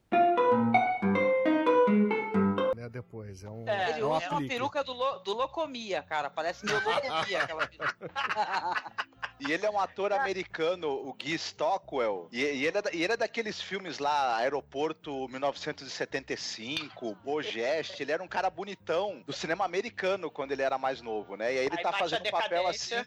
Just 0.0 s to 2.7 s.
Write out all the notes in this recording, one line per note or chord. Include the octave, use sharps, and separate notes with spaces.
F4
B4
A#2
F#5
G2
C5
D#4
B4
G#3
A4
G2
C5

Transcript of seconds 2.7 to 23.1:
né? Depois. É um, É, Ele é um usa uma peruca do, lo- do Locomia, cara. Parece meio Locomia aquela peruca. E ele é um ator americano, o Guy Stockwell. E, e ele é, da- e ele é daqueles filmes lá, Aeroporto 1975, Bogeste. Ele era um cara bonitão do cinema americano quando ele era mais novo, né? E aí ele Aí tá fazendo um papel assim.